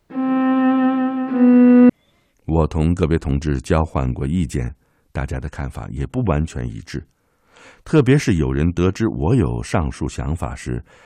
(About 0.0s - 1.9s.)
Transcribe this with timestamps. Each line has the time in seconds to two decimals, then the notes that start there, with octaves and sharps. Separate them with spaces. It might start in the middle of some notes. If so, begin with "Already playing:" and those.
0.15 C4
1.31 B3